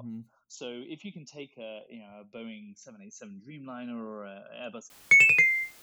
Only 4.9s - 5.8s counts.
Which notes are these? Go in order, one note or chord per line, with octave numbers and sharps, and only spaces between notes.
C#7
E7
D#7
C7